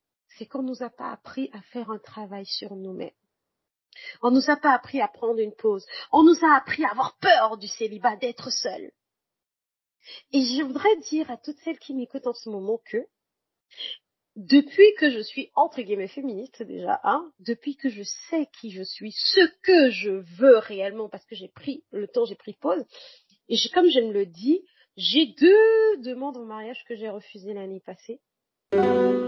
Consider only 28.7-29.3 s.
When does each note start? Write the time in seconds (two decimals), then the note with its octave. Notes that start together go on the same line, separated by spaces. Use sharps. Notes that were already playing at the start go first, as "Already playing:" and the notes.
28.72 G3
28.78 F#4
28.83 B3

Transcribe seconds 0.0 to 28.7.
C'est qu'on nous a pas appris à faire un travail sur nous-mêmes. On nous a pas appris à prendre une pause. On nous a appris à avoir peur du célibat, d'être seul. Et je voudrais dire à toutes celles qui m'écoutent en ce moment que depuis que je suis entre guillemets féministe déjà, hein, depuis que je sais qui je suis, ce que je veux réellement, parce que j'ai pris le temps, j'ai pris pause, et comme je me le dis, j'ai deux demandes en mariage que j'ai refusées l'année passée.